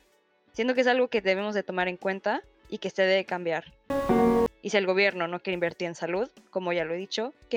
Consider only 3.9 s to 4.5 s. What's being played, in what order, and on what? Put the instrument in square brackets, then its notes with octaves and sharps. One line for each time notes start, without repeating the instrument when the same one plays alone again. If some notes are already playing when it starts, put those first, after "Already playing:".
Already playing: [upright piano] C#4
[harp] A#3 [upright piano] F#4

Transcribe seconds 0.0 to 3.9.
Siendo que es algo que debemos de tomar en cuenta y que se debe cambiar.